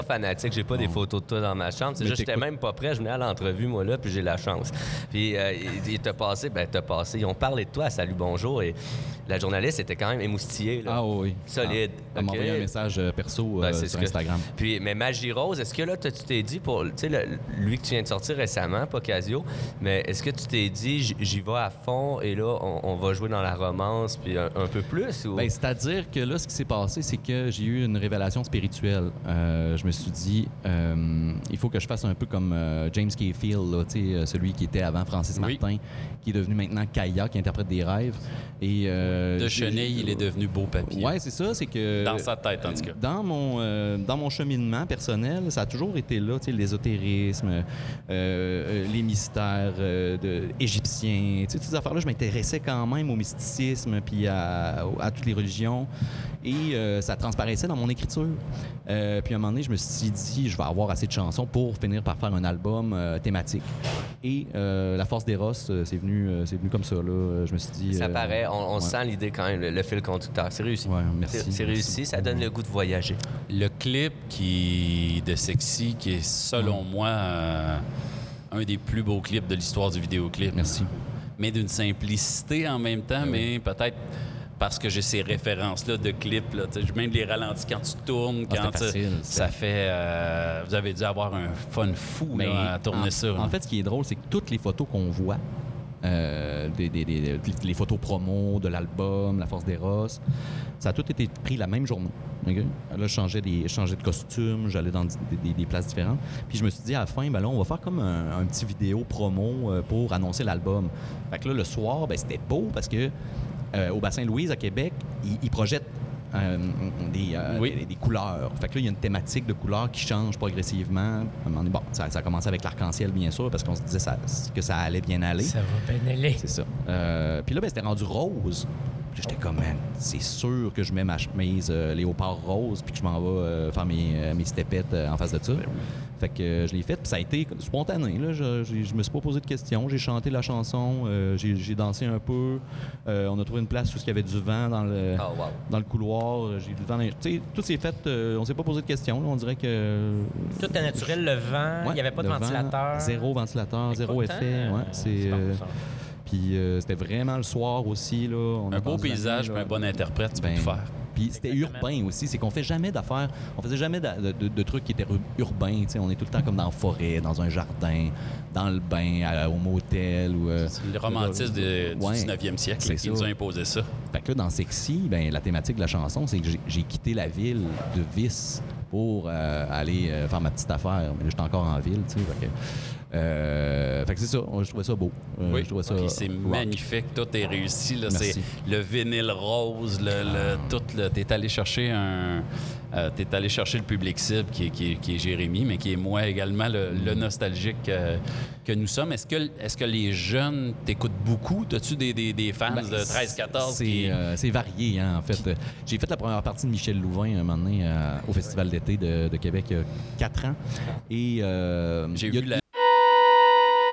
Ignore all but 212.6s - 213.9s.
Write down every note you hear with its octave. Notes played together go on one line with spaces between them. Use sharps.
B4 A#5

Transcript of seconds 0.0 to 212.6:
pas fanatique, j'ai pas des photos de toi dans ma chambre. C'est juste, j'étais même pas prêt. Je venais à l'entrevue, moi, là, puis j'ai la chance. Puis, euh, il il t'a passé, ben, t'as passé. Ils ont parlé de toi à Salut Bonjour et la journaliste était quand même émoustillée, là. Ah oui. Solide. Elle m'a envoyé un message euh, perso Ben, euh, ce sur que- Instagram. Puis, mais Magie Rose, est-ce que là, tu t'es dit pour, tu sais, le- lui que tu viens de sortir récemment, pas Casio, mais est-ce que tu t'es dit, j'y vais à fond et là, on, on va jouer dans la romance puis un, un peu plus ou? Ben, C'est-à-dire que là, ce qui s'est passé, c'est que j'ai eu une révélation spirituelle. Euh, je me suis dit, euh, il faut que je fasse un peu comme James K. Field, là, celui qui était avant Francis Oui. Martin, qui est devenu maintenant Kaya, qui interprète des rêves. Et, euh, de chenille, il est devenu beau papier. Ouais, c'est ça, c'est que... Dans sa tête, en tout cas. Dans mon, euh, dans mon cheminement personnel, ça a toujours été là, tu sais, l'ésotérisme, euh, les mystères de- égyptiens, tu sais, toutes ces affaires-là, je m'intéressais quand même au mysticisme, puis à, à toutes les religions, et ça transparaissait dans mon écriture. Puis à un moment donné, je me suis dit, je vais avoir assez de chansons pour finir par faire un album thématique. Et La Force d'Eros, euh, c'est venu, c'est venu comme ça, là. Je me suis dit... Ça euh, paraît, on, on ouais. sent l'idée quand même, le, le fil conducteur. C'est réussi. Ouais, merci, C'est- réussi, ça donne le goût de voyager. Le clip qui de Sexy, qui est selon moi euh, un des plus beaux clips de l'histoire du vidéoclip. Merci. Mais d'une simplicité en même temps, mais peut-être parce que j'ai ces références-là de clips. Là, même les ralentis quand tu tournes, Ah, quand facile, ça fait. euh, vous avez dû avoir un fun fou Mais là, à tourner en, ça. En fait, ce qui est drôle, c'est que toutes les photos qu'on voit, euh, des, les photos promo de l'album, La Force des Rosses, ça a tout été pris la même journée. Là, je changeais, des, de costume, j'allais dans des, places différentes. Puis je me suis dit à la fin, ben là, on va faire comme un, un petit vidéo promo euh, pour annoncer l'album. Fait que là, le soir, ben, c'était beau parce que euh, au bassin Louise à Québec, ils, ils projettent euh, des, euh, Oui. des- des couleurs. Fait que là, il y a une thématique de couleurs qui change progressivement. Bon, ça, ça a commencé avec l'arc-en-ciel, bien sûr, parce qu'on se disait ça- que ça allait bien aller. Ça va bien aller. C'est ça. Euh, puis là, ben, c'était rendu rose. J'étais comme, man, c'est sûr que je mets ma chemise léopard rose, puis que je m'en vais faire mes, mes stepettes en face de ça. Fait que euh, je l'ai fait, puis ça a été spontané. Là. Je, je me suis pas posé de questions. J'ai chanté la chanson, euh, j'ai, j'ai dansé un peu. Euh, on a trouvé une place où il y avait du vent dans le, Oh, wow. dans le couloir. J'ai eu du vent. dans les- Tu sais, tout s'est fait. euh, on s'est pas posé de questions. là. On dirait que. Tout est naturel, le vent, il Ouais, n'y avait pas de vent, ventilateur. Zéro ventilateur, zéro Écoute, effet. hein, ouais, c'est. euh, puis euh, c'était vraiment le soir aussi. Là. On a un beau paysage, puis là. un bon interprète, tu Ben, peux le faire. Puis c'était urbain aussi, c'est qu'on fait jamais d'affaires, on faisait jamais de, de- de- de trucs qui étaient ur- urbains, tu sais, on est tout le temps comme dans la forêt, dans un jardin, dans le bain, à- au motel ou euh, C'est le romantisme de- du Ouais, 19e siècle qui nous a imposé ça. Fait que là, dans Sexy, ben, la thématique de la chanson, c'est que j'ai- j'ai quitté la ville de Vice pour euh, aller euh, faire ma petite affaire. Mais là, j'étais encore en ville, tu sais. Fait que, euh, fait que c'est ça, je trouvais ça beau. Euh, je trouvais ça Puis c'est magnifique, tout est réussi. là. C'est le vinyle rose, le, le- tout. T'es allé chercher un, euh, t'es allé chercher le public cible qui est, qui est- qui est Jérémy, mais qui est moi également le, le nostalgique euh, que nous sommes. Est-ce que, les jeunes t'écoutent beaucoup? As-tu des, des, des fans Ben, de 13-14 c'est, qui euh, c'est varié, hein, en fait. J'ai fait la première partie de Michel Louvain un moment donné au Festival d'été de, de Québec il y a quatre ans. Et euh, J'ai a-